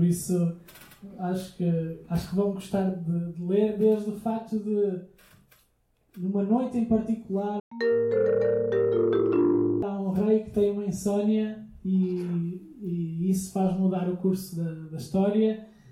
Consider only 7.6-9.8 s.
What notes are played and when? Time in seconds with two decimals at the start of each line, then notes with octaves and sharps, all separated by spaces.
7.71 A#3
7.81 G4 A#4
7.91 A2
8.11 G3 A4 C5
8.26 A#4 D5
8.32 A2
8.41 A#4 D5
8.52 A#3
8.72 A2 G4 A#4
8.92 A#3 F4 A4
9.13 A2 E4 G4
9.26 E4
9.32 G3 D4 F4
9.54 A2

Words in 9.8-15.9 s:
há um rei que tem uma insónia e, e isso faz mudar o curso da, da história.